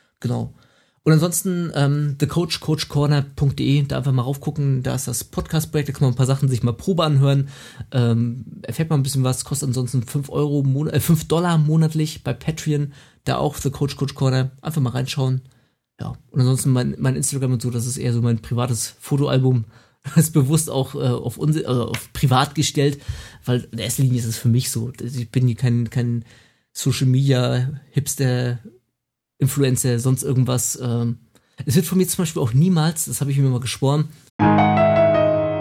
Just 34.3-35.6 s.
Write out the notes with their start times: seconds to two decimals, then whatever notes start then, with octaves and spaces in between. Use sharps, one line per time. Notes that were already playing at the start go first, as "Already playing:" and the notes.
34.39 G#2 D#3 G#3 G#5
34.58 F#5
34.77 E5
34.96 E5
35.14 D#5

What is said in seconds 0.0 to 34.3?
Genau. Und ansonsten ähm, thecoach, da einfach mal raufgucken, da ist das Podcast-Projekt, da kann man ein paar Sachen sich mal Probe anhören, ähm, erfährt man ein bisschen was, kostet ansonsten 5 Euro, äh, 5 Dollar monatlich bei Patreon, da auch The Coach Coach Corner, einfach mal reinschauen. Ja, und ansonsten mein, mein Instagram und so, das ist eher so mein privates Fotoalbum, das ist bewusst auch äh, auf, uns, äh, auf privat gestellt, weil in erster Linie ist es für mich so, ich bin hier kein, kein Social Media Hipster Influencer, sonst irgendwas. Ähm. Es wird von mir zum Beispiel auch niemals, das habe ich mir mal geschworen,